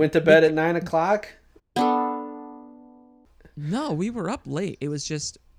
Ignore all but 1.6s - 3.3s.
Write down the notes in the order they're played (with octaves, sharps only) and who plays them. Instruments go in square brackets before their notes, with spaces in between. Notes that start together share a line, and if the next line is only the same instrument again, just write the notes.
[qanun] B3 D4 A4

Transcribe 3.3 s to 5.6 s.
No, we were up late. It was just